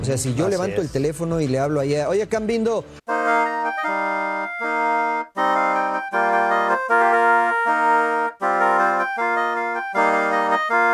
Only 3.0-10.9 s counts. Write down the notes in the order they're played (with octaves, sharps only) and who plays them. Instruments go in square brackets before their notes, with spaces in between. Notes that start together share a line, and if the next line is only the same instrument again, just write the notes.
[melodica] A#3 D#4 C5
F5
A#5
G5
D#5
G3 D#4 F5
A#3 D#4
G3 C4 D#4 D#5
F5
G5
G5
G3 A#3 F4 G5
G5
D#5
C5
A#3 F4 A#4
G4
A#4
A#3 D#4
G3 C4 F4 G4
A#4
C5
G5
A#3 F4 F5
D#5
F5
G5
G3 A#3 D#4 F5
F5
D#5
D#5
A#3 F4 F5